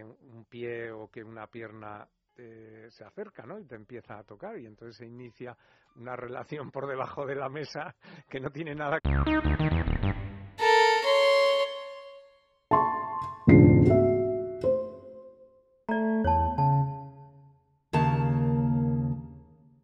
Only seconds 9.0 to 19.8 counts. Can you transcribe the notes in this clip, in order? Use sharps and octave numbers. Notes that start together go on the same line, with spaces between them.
C#2
D#4
D2
D#3
E2
D#1
G2
A4 A#4
C#5 C6
A5 C6 C#6
E1 C#2 G#2 D4 F4 C7
F#4 E5
C5
A3 D5 A#5
E2 C#5 A5
C#3 A5
D#2 C#3 A#3 A5